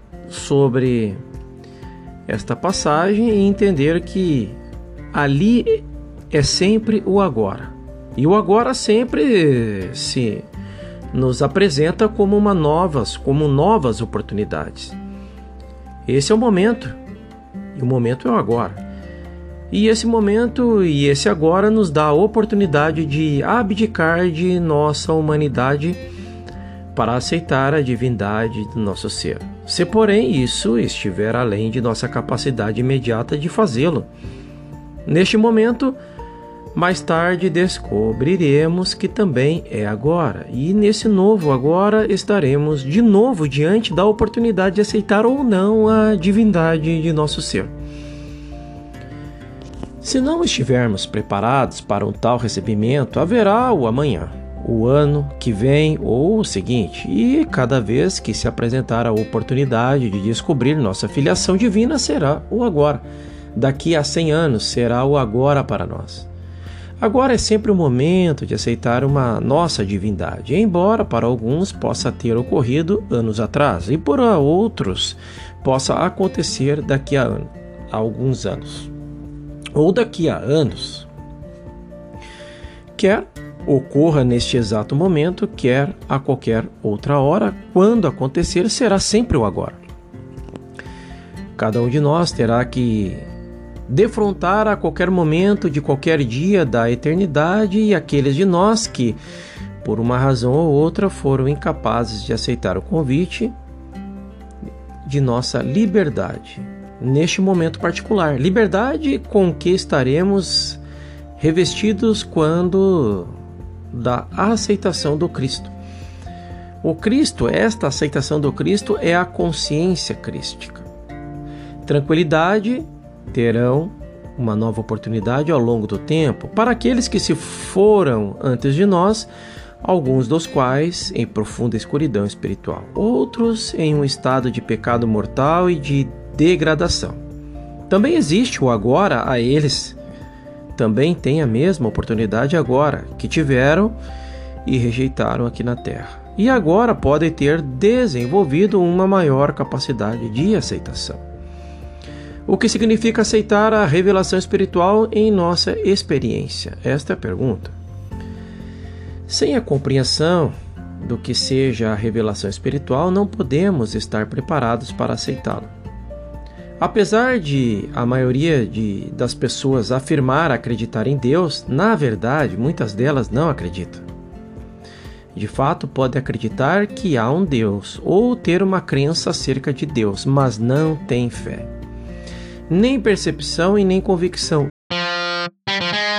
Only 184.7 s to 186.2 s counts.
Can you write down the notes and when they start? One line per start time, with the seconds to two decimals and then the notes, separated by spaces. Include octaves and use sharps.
184.91 F3
185.68 G3
185.81 F3
185.93 G#3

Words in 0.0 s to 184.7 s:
sobre esta passagem e entender que ali é sempre o agora. E o agora sempre se nos apresenta como uma novas, como novas oportunidades. Esse é o momento. E o momento é o agora. E esse momento e esse agora nos dá a oportunidade de abdicar de nossa humanidade para aceitar a divindade do nosso ser. Se, porém, isso estiver além de nossa capacidade imediata de fazê-lo. Neste momento, mais tarde descobriremos que também é agora, e nesse novo agora estaremos de novo diante da oportunidade de aceitar ou não a divindade de nosso ser. Se não estivermos preparados para um tal recebimento, haverá o amanhã o ano que vem ou o seguinte, e cada vez que se apresentar a oportunidade de descobrir nossa filiação divina será o agora. Daqui a 100 anos será o agora para nós. Agora é sempre o momento de aceitar uma nossa divindade, embora para alguns possa ter ocorrido anos atrás e para outros possa acontecer daqui a, a alguns anos ou daqui a anos. Quer ocorra neste exato momento, quer a qualquer outra hora, quando acontecer, será sempre o agora. Cada um de nós terá que defrontar a qualquer momento de qualquer dia da eternidade e aqueles de nós que, por uma razão ou outra, foram incapazes de aceitar o convite de nossa liberdade neste momento particular. Liberdade com que estaremos revestidos quando da aceitação do Cristo. O Cristo, esta aceitação do Cristo é a consciência crística. Tranquilidade terão uma nova oportunidade ao longo do tempo para aqueles que se foram antes de nós, alguns dos quais em profunda escuridão espiritual, outros em um estado de pecado mortal e de degradação. Também existe o agora a eles também têm a mesma oportunidade agora que tiveram e rejeitaram aqui na Terra. E agora podem ter desenvolvido uma maior capacidade de aceitação. O que significa aceitar a revelação espiritual em nossa experiência? Esta é a pergunta. Sem a compreensão do que seja a revelação espiritual, não podemos estar preparados para aceitá-la. Apesar de a maioria de, das pessoas afirmar acreditar em Deus, na verdade, muitas delas não acreditam. De fato, pode acreditar que há um Deus ou ter uma crença acerca de Deus, mas não tem fé. Nem percepção e nem convicção.